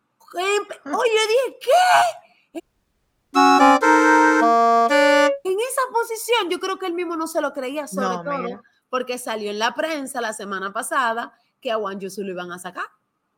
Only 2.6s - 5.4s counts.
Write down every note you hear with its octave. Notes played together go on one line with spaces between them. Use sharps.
C#4 F#4 E6
C4 C#4 D5
D#4 A4 A#4 C5
A#3
D4 C#5 D5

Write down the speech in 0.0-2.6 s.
yo dije, ¿qué?